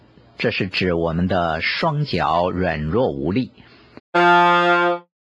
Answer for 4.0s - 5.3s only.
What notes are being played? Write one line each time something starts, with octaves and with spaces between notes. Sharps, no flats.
F3